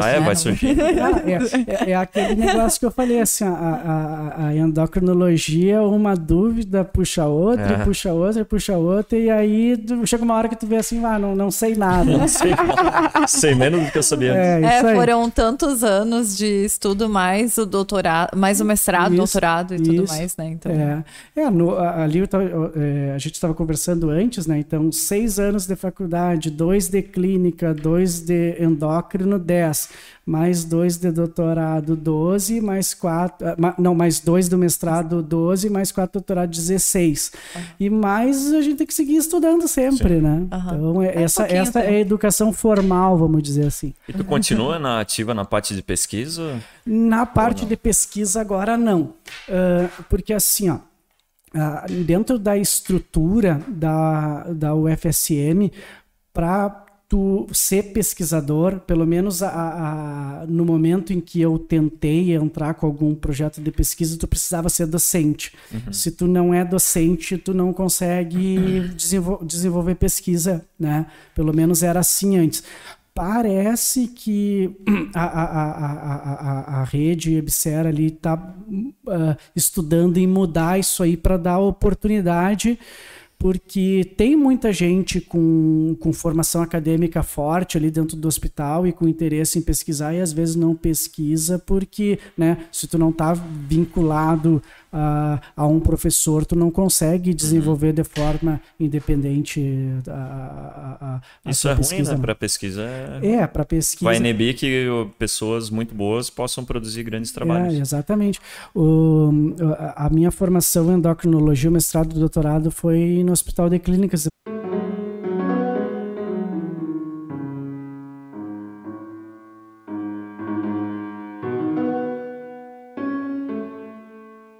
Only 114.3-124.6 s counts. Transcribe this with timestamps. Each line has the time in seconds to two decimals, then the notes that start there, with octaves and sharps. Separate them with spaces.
114.46 A3
114.64 F#3
114.72 G#3
115.24 F#3
115.39 C#4
115.49 B3
115.75 G#3
116.17 G#3
116.27 F#3
116.52 E3
116.78 D#3
117.30 C#3
118.33 G#2
118.84 A2
119.87 G#2
120.39 A2
120.47 G#2
120.63 G#2
121.42 B2
121.59 D#3
121.77 B3
122.97 C#4
123.49 A3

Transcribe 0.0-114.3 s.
É. Ah, é, né? vai surgir. é, é, é, aquele negócio que eu falei assim: a, a, a endocrinologia, uma dúvida puxa outra, é. puxa outra, puxa outra, e aí chega uma hora que tu vê assim, ah, não, não sei nada. Não sei, sei menos do que eu sabia é, antes. É, foram tantos anos de estudo, mais o doutorado, mais o mestrado, isso, doutorado e isso, tudo mais, né? Então... É, é no, ali tava, é, a gente estava conversando antes, né? Então, seis anos de faculdade, dois de clínica, dois de endócrino, 10. Mais dois de doutorado, 12. Mais quatro. Ah, não, mais dois do mestrado, 12. Mais quatro doutorado, 16. Uhum. E mais a gente tem que seguir estudando sempre, Sim. né? Uhum. Então, é, é essa, um essa é a educação formal, vamos dizer assim. E tu continua na ativa na parte de pesquisa? Na parte de pesquisa, agora não. Uh, porque assim, ó. Uh, dentro da estrutura da, da UFSM, para tu ser pesquisador, pelo menos a, a, no momento em que eu tentei entrar com algum projeto de pesquisa, tu precisava ser docente. Uhum. Se tu não é docente, tu não consegue desenvol desenvolver pesquisa, né? Pelo menos era assim antes. Parece que a, a, a, rede Ebsera ali está uh, estudando em mudar isso aí para dar oportunidade porque tem muita gente com, com formação acadêmica forte ali dentro do hospital e com interesse em pesquisar e às vezes não pesquisa porque, né, se tu não está vinculado a, a, um professor, tu não consegue desenvolver uhum. de forma independente a, a, a Isso é pesquisa. ruim, né? Para pesquisa. É, é para pesquisa. Vai inibir que pessoas muito boas possam produzir grandes trabalhos. É, exatamente. O, a minha formação em endocrinologia, o mestrado e doutorado foi no Hospital de Clínicas de